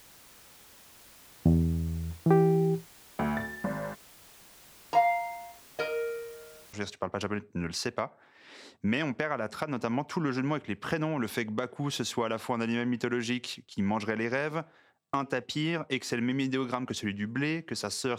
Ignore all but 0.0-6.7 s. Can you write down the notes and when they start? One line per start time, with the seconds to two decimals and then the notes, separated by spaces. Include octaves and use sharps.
1.46 E2
2.26 E3 G4
3.19 D2
3.37 A6
3.64 G#1
4.93 F5 A#5
5.79 A#4 D#5